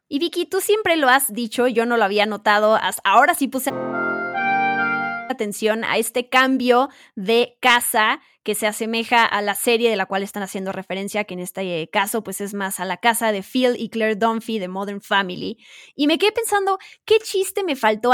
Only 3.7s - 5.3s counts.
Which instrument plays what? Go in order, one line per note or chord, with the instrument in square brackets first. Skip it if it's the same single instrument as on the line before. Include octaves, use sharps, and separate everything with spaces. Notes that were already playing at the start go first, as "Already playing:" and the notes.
Already playing: [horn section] C3 F3 A3 D#4
F5
D3 G3 A#3 G5
F5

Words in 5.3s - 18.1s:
atención a este cambio de casa que se asemeja a la serie de la cual están haciendo referencia, que en este caso pues es más a la casa de Phil y Claire Dunphy de Modern Family. Y me quedé pensando, ¿qué chiste me faltó?